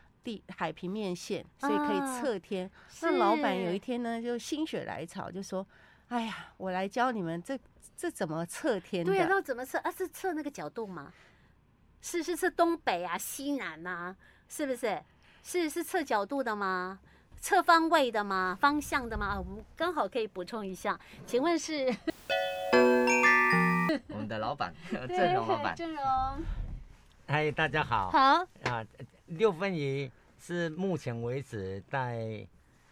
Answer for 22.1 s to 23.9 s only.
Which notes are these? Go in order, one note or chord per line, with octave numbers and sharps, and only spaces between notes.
C#5 E5 F#5
B3 F#4 B4 A5 G6
A#5 D7 D#7
D6 A6 B6 C7
F3 A#6